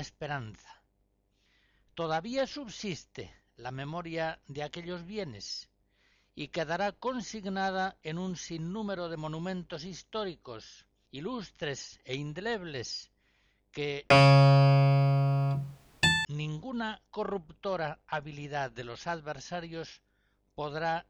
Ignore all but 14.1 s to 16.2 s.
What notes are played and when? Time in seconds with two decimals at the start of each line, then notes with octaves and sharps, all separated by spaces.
14.11 C#3
16.03 A5